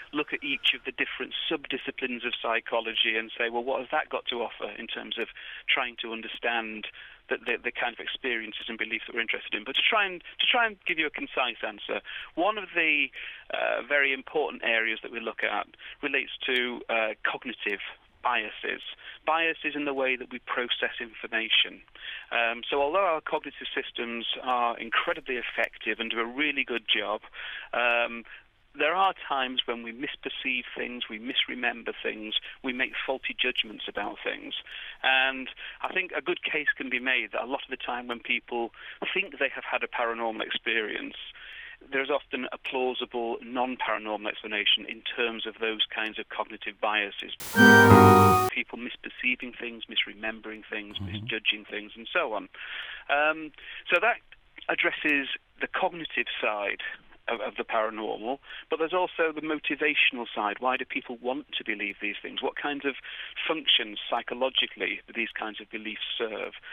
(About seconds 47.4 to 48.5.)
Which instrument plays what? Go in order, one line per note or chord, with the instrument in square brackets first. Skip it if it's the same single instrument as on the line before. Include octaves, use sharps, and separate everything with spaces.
[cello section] G#2 B3 G4 [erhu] A#4 [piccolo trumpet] G6
[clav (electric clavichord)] G2 [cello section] F#4 [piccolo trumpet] D#6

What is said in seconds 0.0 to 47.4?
look at each of the different subdisciplines of psychology and say, well, what has that got to offer in terms of trying to understand the, the, the, kind of experiences and beliefs that we're interested in. But to try and to try and give you a concise answer, one of the uh, very important areas that we look at relates to uh, cognitive biases. Biases in the way that we process information. Um, so, although our cognitive systems are incredibly effective and do a really good job, um, there are times when we misperceive things, we misremember things, we make faulty judgments about things. And I think a good case can be made that a lot of the time when people think they have had a paranormal experience, there's often a plausible non paranormal explanation in terms of those kinds of cognitive biases,